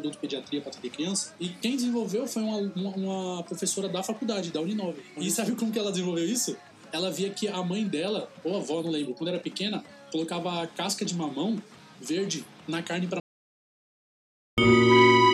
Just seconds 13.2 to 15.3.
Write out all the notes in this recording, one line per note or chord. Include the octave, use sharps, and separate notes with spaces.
A#2 A#3 C#4 F#4 B5 D#6 C#7 G7